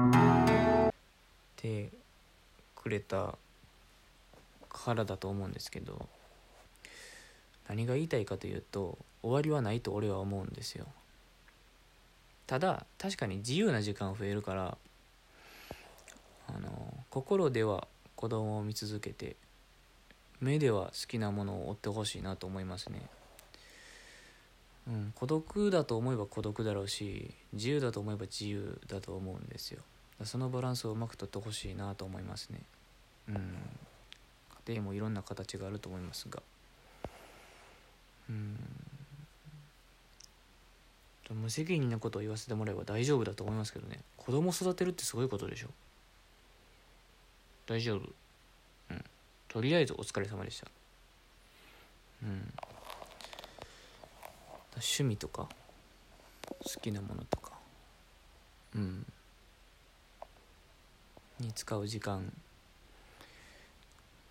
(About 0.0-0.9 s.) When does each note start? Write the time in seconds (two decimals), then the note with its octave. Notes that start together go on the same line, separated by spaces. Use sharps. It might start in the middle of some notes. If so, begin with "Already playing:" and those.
Already playing: B2
0.13 E2
0.47 A3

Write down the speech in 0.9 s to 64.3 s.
てくれたからだと思うんですけど何が言いたいかというと終わりはないと俺は思うんですよ。ただ確かに自由な時間増えるからあの心では子供を見続けて目では好きなものを追ってほしいなと思いますね。うん孤独だと思えば孤独だろうし自由だと思えば自由だと思うんですよ。そのバランスをうまくとってほしいなと思いますね。うん。家庭もいろんな形があると思いますが。うん。無責任なことを言わせてもらえば大丈夫だと思いますけどね。子供育てるってすごいことでしょ。大丈夫。うん。とりあえずお疲れ様でした。うん。趣味とか好きなものとか。うん。に使う時間